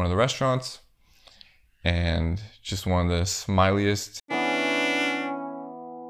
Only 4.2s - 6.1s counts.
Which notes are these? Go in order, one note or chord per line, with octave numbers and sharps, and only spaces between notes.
E3 B3 C#4 D4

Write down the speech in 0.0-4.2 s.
of the restaurants and just one of the smiliest,